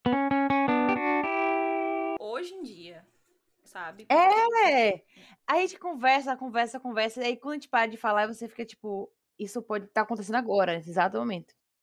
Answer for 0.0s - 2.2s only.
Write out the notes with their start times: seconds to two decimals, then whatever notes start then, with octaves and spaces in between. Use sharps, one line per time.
0.06 B3
0.13 C#4
0.31 C#4
0.50 C#4
0.68 B3 D4
0.89 G4
0.96 D4 F#4
1.23 E4 G4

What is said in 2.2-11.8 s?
hoje em dia sabe? É! A gente conversa, conversa, conversa, e aí quando a gente para de falar, você fica tipo, isso pode estar tá acontecendo agora, nesse exato momento.